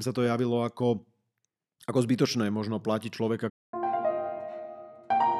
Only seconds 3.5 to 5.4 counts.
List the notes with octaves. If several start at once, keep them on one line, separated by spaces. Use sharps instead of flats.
F4
G5
F5
D#5
G5
A#5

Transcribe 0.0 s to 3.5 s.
sa to javilo ako ako zbytočné možno platiť človeka,